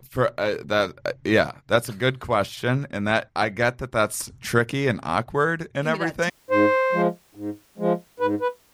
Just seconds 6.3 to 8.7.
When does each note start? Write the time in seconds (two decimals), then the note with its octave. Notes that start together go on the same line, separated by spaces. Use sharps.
6.50 G#2 C5
6.93 F3 G#3
7.35 G#2
7.78 F3 G#3
8.20 G#2 B4
8.41 B4